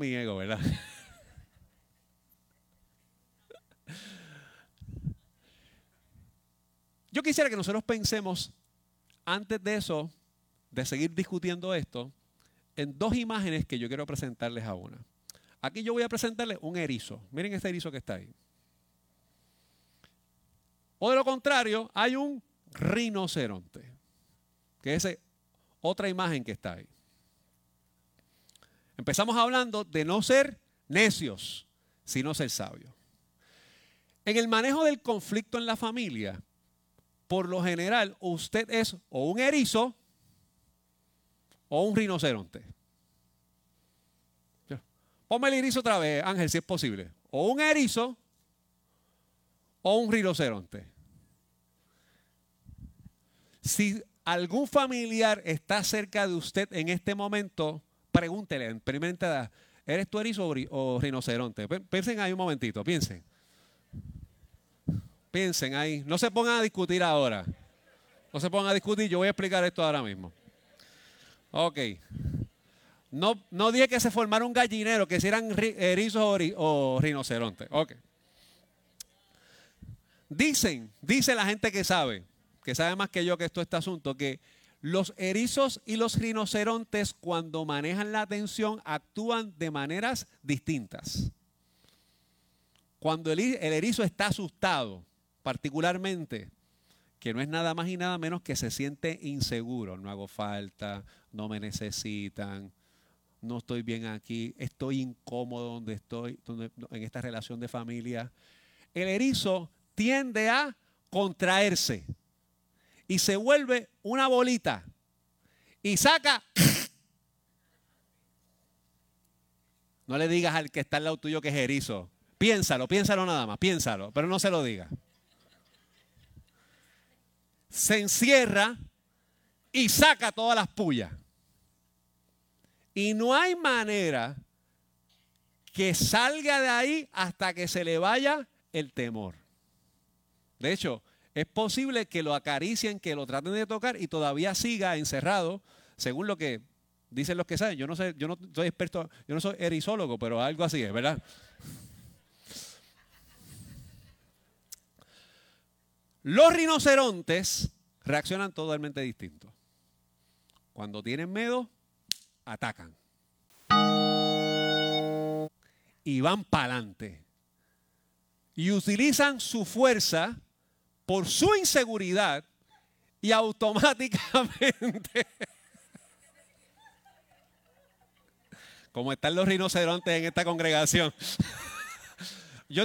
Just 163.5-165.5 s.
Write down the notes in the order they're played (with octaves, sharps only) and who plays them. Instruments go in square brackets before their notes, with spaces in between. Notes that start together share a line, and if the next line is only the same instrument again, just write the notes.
[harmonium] D#3 [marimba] G#3 [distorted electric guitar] F#5 [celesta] D#6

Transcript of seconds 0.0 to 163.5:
mi ego, ¿verdad? Yo quisiera que nosotros pensemos, antes de eso, de seguir discutiendo esto, en dos imágenes que yo quiero presentarles a una. Aquí yo voy a presentarles un erizo. Miren este erizo que está ahí. O de lo contrario, hay un rinoceronte, que es otra imagen que está ahí. Empezamos hablando de no ser necios, sino ser sabios. En el manejo del conflicto en la familia, por lo general, usted es o un erizo o un rinoceronte. Ponme el erizo otra vez, Ángel, si es posible. O un erizo o un rinoceronte. Si algún familiar está cerca de usted en este momento, pregúntele en primera ¿eres tú erizo o rinoceronte? Piensen ahí un momentito, piensen. Piensen ahí. No se pongan a discutir ahora. No se pongan a discutir, yo voy a explicar esto ahora mismo. Ok. No, no dije que se formara un gallinero, que si eran erizos o, o rinocerontes. Ok. Dicen, dice la gente que sabe, que sabe más que yo que esto este asunto, que los erizos y los rinocerontes cuando manejan la atención actúan de maneras distintas. Cuando el, erizo está asustado, particularmente, que no es nada más y nada menos que se siente inseguro, no hago falta, no me necesitan, no estoy bien aquí, estoy incómodo donde estoy, en esta relación de familia. El erizo tiende a contraerse y se vuelve una bolita y saca. No le digas al que está al lado tuyo que es erizo. Piénsalo, piénsalo nada más, piénsalo, pero no se lo diga. Se encierra y saca todas las pullas. Y no hay manera que salga de ahí hasta que se le vaya el temor. De hecho, es posible que lo acaricien, que lo traten de tocar y todavía siga encerrado, según lo que dicen los que saben. Yo no sé, yo no soy experto, yo no soy erizólogo, pero algo así es, ¿verdad? Los rinocerontes reaccionan totalmente distinto. Cuando tienen miedo, atacan